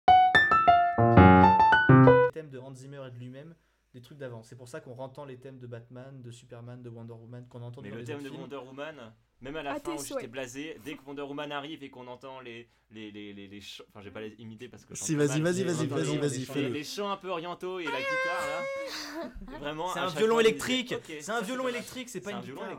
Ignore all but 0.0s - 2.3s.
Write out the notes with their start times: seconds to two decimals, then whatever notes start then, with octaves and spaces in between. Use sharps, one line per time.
0.08 F#5
0.35 A6
0.51 E6
0.68 F5
0.98 A#2
1.17 F#2
1.43 A5
1.60 A5
1.72 F#6
1.89 C3
2.07 B4